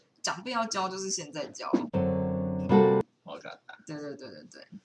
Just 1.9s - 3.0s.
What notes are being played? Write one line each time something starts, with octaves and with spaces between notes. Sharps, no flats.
F#2 D3 F#3 C4
C3 G3 A#3 F#4 A4